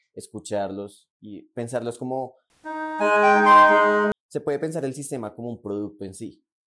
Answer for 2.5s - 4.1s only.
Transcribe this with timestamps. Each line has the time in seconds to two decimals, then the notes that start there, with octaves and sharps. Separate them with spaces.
2.65 D#4
3.00 G#3 G#5
3.23 G5
3.34 D#4
3.46 C6
3.69 G#3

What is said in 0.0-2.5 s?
escucharlos y pensarlos como,